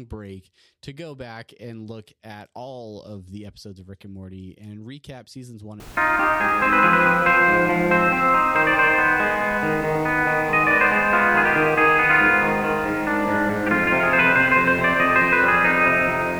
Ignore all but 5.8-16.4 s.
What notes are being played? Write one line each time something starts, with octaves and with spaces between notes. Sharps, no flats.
D#4 F4
D#4 G4
G#2 G#4
C4 C5
B4
F3 G#4
B4
C4
F3 C5
G#2
F3
C4 C5
C4
D#4
D#3 C5
D5
D#3 C5
B3
G#3
B3
D#3
D#3
B3
D#3
G#3 D#5
B3 D5
C5
G#3
B3 F4
D#3 G#4
G4
D#3
D#3 G#4
B3
F4
G#2
D#3
D#3
G#2
D4
G#2
G#2
G4
F2 F4
F4
C3
G#4
F2 C5
B4
C3 C5
C5
F2
C5
C3
D5
F2 D#5
C5
F2
B4
G3
G#4
F2 D#4
C3
F2